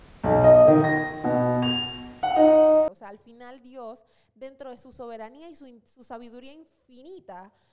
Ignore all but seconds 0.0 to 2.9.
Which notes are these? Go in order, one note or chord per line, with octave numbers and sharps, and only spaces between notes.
B1
D#5
D#3
A#6
B2
F7
F#5
D#4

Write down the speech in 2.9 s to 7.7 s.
O sea, al final Dios, dentro de su soberanía y su, su sabiduría infinita,